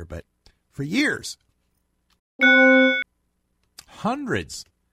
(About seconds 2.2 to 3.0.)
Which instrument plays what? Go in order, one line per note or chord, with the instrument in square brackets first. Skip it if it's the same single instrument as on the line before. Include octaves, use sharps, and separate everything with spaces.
[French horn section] C4 [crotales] F#6 C#7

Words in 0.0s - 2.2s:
But for years,